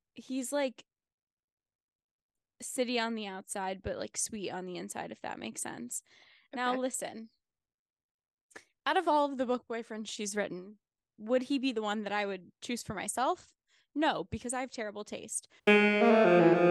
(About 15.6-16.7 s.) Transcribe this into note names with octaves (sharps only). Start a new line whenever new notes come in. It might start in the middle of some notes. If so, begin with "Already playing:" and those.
G#3
A#3
A3
F3
E3
F3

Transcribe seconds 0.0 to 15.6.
He's like city on the outside, but like sweet on the inside, if that makes sense. Now, listen. Out of all of the book boyfriends she's written, would he be the one that I would choose for myself? No, because I have terrible taste.